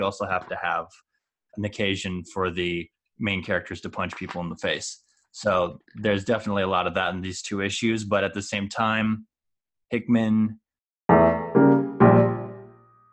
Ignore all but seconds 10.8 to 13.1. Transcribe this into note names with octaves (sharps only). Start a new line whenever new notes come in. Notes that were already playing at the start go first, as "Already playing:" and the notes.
E2 E3 A3
C#3 G3 A#3
A#1 A#2 G3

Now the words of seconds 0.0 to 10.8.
you also have to have an occasion for the main characters to punch people in the face. So there's definitely a lot of that in these two issues, but at the same time, Hickman,